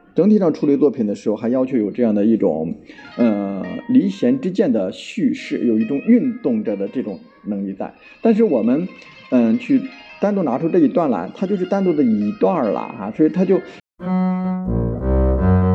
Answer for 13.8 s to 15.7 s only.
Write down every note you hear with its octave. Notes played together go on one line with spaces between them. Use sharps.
F#3
A#1
C2
F#2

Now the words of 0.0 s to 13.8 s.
整体上处理作品的时候，还要求有这样的一种，呃，离弦之间的叙事，有一种运动着的这种能力在。但是我们，嗯，去单独拿出这一段来，它就是单独的一段了啊，所以它就